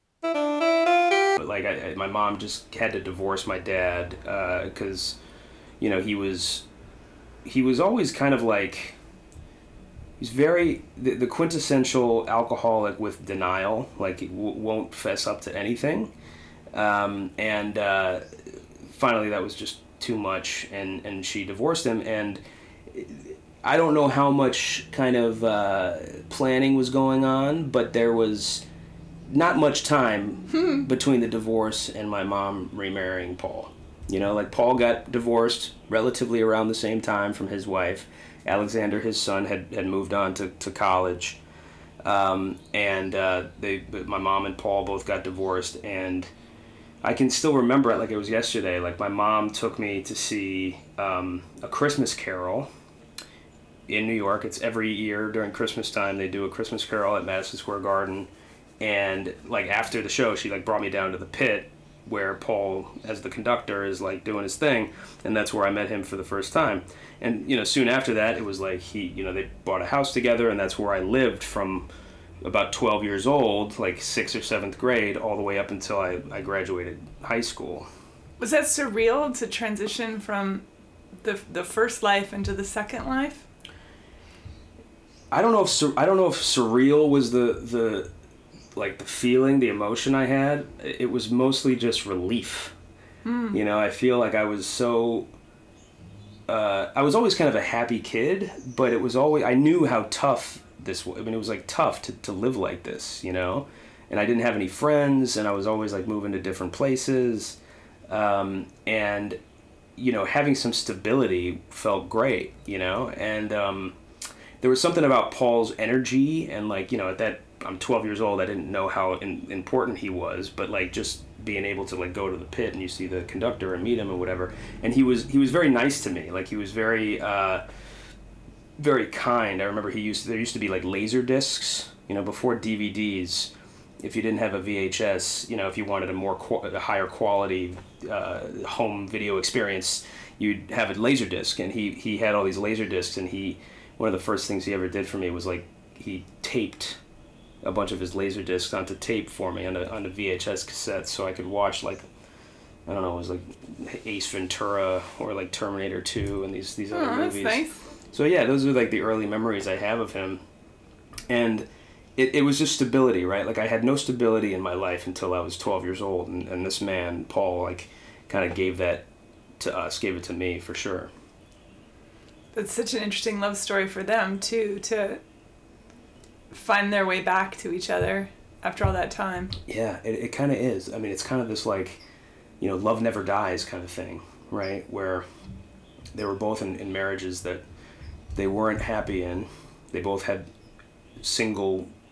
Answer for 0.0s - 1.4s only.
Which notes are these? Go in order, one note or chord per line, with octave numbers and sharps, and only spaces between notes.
E4
D4
E4
F4
G4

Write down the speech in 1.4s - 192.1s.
but like I, I- my mom just had to divorce my dad because you know he was he was always kind of like he's very the, the quintessential alcoholic with denial like he w- won't fess up to anything um, and uh, finally that was just too much and and she divorced him and I don't know how much kind of uh, planning was going on, but there was not much time between the divorce and my mom remarrying Paul. You know, like Paul got divorced relatively around the same time from his wife. Alexander, his son, had, had moved on to, to college. Um, and uh, they, my mom and Paul both got divorced. And I can still remember it like it was yesterday. Like my mom took me to see um, a Christmas Carol in New York. It's every year during Christmas time. They do a Christmas Carol at Madison Square Garden, and like after the show, she like brought me down to the pit where Paul, as the conductor, is like doing his thing, and that's where I met him for the first time. And you know, soon after that, it was like he, you know, they bought a house together, and that's where I lived from about 12 years old, like sixth or seventh grade, all the way up until I, I graduated high school. Was that surreal to transition from the the first life into the second life? I don't know if sur- I don't know if surreal was the the like the feeling, the emotion I had. It was mostly just relief. You know, I feel like I was so. Uh, I was always kind of a happy kid, but it was always I knew how tough this. was. I mean, it was like tough to to live like this, you know. And I didn't have any friends, and I was always like moving to different places, um, and you know, having some stability felt great, you know, and. Um, there was something about Paul's energy and like you know at that I'm 12 years old I didn't know how in, important he was but like just being able to like go to the pit and you see the conductor and meet him and whatever. And he was he was very nice to me. Like he was very uh, very kind. I remember he used there used to be like laser discs, you know, before DVDs. If you didn't have a VHS, you know, if you wanted a more a higher quality uh, home video experience, you'd have a laser disc. And he he had all these laser discs, and he one of the first things he ever did for me was like he taped a bunch of his laser discs onto tape for me on a on a VHS cassette, so I could watch like I don't know, it was like Ace Ventura or like Terminator Two and these these other Oh, that's movies. nice. So yeah, those are like the early memories I have of him, and it, it was just stability, right? Like I had no stability in my life until I was 12 years old, and, and this man Paul like kind of gave that to us, gave it to me for sure. That's such an interesting love story for them too to find their way back to each other after all that time. Yeah, it, it kind of is. I mean, it's kind of this like, you know, love never dies kind of thing, right? Where they were both in, in marriages that they weren't happy in. They both had single